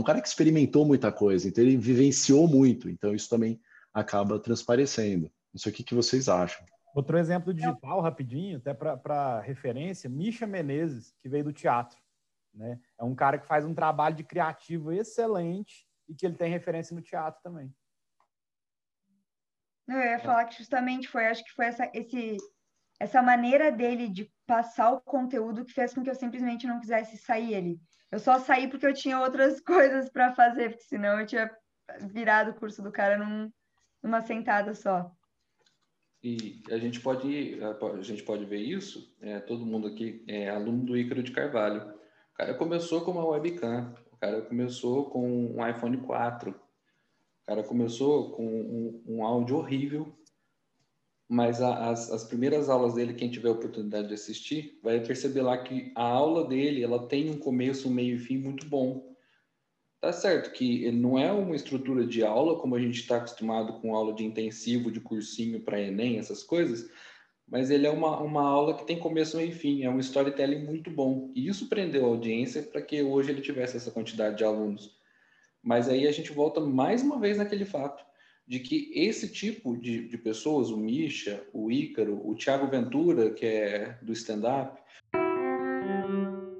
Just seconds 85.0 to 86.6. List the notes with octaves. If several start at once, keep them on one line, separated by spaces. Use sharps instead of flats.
E4 F#4
C4
C4
G3
G3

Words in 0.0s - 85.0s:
um cara que experimentou muita coisa, então ele vivenciou muito, então isso também acaba transparecendo. Isso aqui que vocês acham. Outro exemplo digital, rapidinho, até para referência, Misha Menezes, que veio do teatro. Né? É um cara que faz um trabalho de criativo excelente e que ele tem referência no teatro também. Eu ia falar que justamente foi, acho que foi essa, esse, essa maneira dele de passar o conteúdo que fez com que eu simplesmente não quisesse sair ele. Eu só saí porque eu tinha outras coisas para fazer, porque senão eu tinha virado o curso do cara num, numa sentada só. E a gente pode, a gente pode ver isso, é, todo mundo aqui é aluno do Ícaro de Carvalho. O cara começou com uma webcam, o cara começou com um iPhone 4, o cara começou com um, um áudio horrível, mas a, as, as primeiras aulas dele, quem tiver oportunidade de assistir, vai perceber lá que a aula dele, ela tem um começo, um meio e fim muito bom. Tá certo que não é uma estrutura de aula, como a gente está acostumado com aula de intensivo, de cursinho para Enem, essas coisas, mas ele é uma, uma aula que tem começo, meio e fim, é um storytelling muito bom. E isso prendeu a audiência para que hoje ele tivesse essa quantidade de alunos. Mas aí a gente volta mais uma vez naquele fato de que esse tipo de, de pessoas, o Misha, o Ícaro, o Thiago Ventura, que é do stand-up,